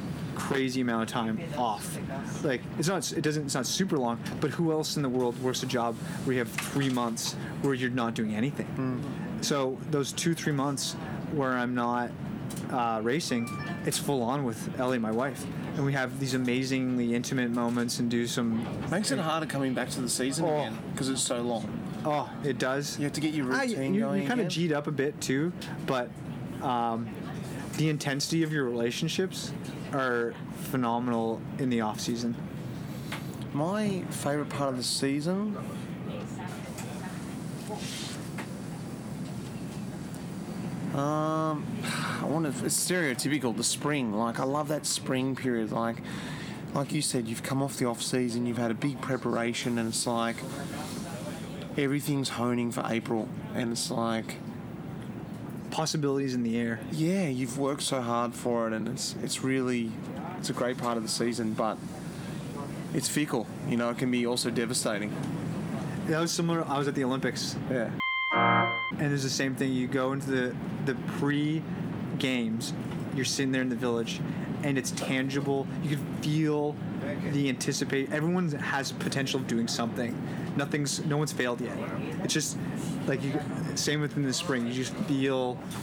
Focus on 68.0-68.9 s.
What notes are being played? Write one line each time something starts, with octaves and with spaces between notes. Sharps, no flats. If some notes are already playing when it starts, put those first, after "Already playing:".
Already playing: C6
A#2 F#3 A#3 D#4